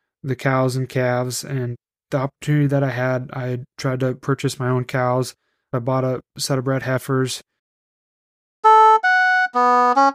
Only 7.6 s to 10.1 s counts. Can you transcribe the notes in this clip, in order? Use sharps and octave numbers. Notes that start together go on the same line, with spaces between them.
A4
F#5
B3
C#4